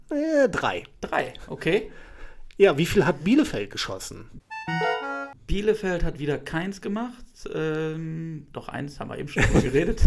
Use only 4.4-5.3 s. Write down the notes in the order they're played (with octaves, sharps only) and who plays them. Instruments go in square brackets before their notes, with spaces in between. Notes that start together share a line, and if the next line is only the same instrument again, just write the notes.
[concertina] A5
[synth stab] E3 [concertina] F#5 A#5
[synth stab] A4 B4 F5
[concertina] C#4